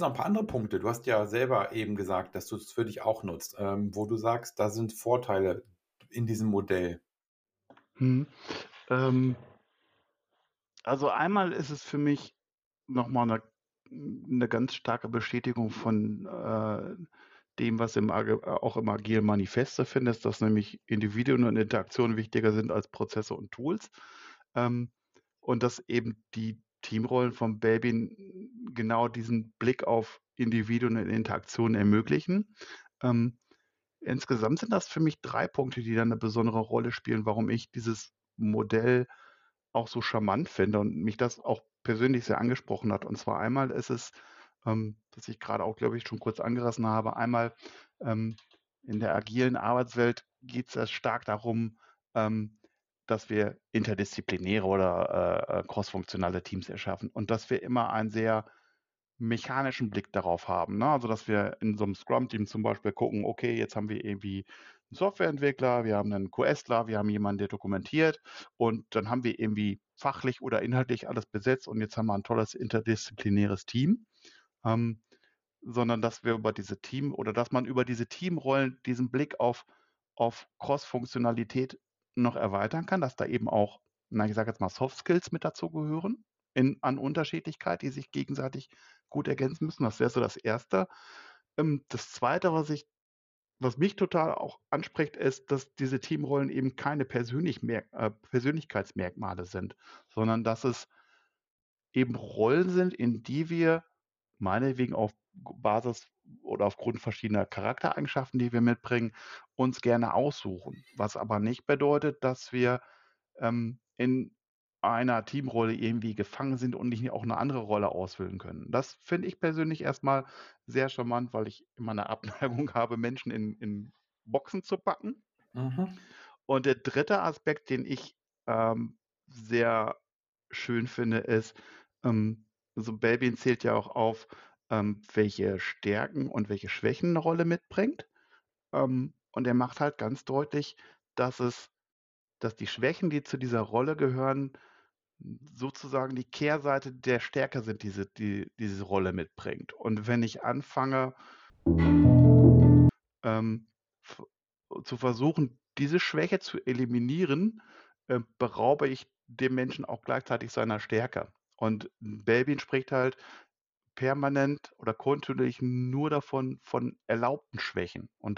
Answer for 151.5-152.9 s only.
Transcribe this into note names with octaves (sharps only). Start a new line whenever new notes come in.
E2
D4
B2
A3
E2
D4